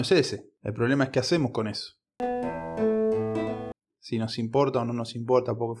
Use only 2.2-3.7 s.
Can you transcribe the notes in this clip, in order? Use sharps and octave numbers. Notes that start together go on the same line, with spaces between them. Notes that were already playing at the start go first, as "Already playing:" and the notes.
Already playing: B3
E2
A3
A2
E4
B3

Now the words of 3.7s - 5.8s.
Si nos importa o no nos importa, porque